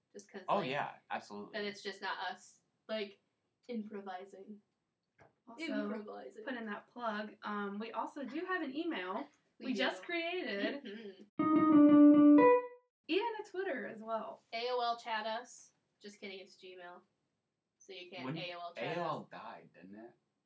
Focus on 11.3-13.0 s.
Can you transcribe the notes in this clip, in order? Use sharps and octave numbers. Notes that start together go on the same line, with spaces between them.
D#4
D#4
D4
D4
D4
B4